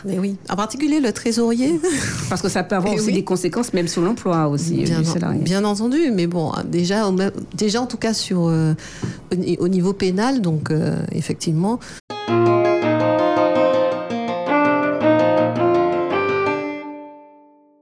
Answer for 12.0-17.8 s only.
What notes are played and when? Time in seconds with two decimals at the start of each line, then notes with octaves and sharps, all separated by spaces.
12.10 G#4
12.28 A#2 F4
12.46 G#3
12.65 G#4
12.82 A#2 D#4
13.00 F3
13.19 F4
13.36 F3
13.55 C4
13.73 F3
13.92 F3
14.10 A#3
14.28 F3
14.46 F2 D4
14.65 C3
14.83 F2
15.00 A#2 D#4
15.19 F3
15.37 A#2
15.56 F2 F4
15.74 D3
15.92 C4
16.10 G2 G4
16.29 D3
16.46 D4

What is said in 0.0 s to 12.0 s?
Mais oui. En particulier le trésorier. Parce que ça peut avoir aussi des conséquences, même sur l'emploi aussi. Bien, bien, entendu. Mais bon, déjà, déjà en tout cas sur, euh, au niveau pénal, donc effectivement,